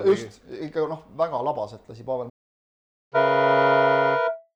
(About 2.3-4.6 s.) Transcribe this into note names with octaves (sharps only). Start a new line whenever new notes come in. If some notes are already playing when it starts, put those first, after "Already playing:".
C#3 A#4 B4 E5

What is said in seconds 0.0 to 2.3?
no just, ikka noh, väga labaselt lasi Pavel